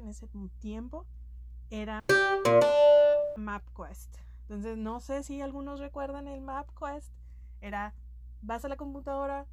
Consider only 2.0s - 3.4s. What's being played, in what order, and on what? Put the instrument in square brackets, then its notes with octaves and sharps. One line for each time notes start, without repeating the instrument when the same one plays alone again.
[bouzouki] G4
A#2
D4